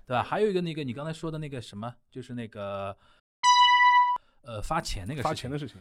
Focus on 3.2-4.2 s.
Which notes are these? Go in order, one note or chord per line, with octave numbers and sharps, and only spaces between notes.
B5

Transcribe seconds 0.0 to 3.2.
对吧？还有一个那个你刚才说的那个什么，就是那个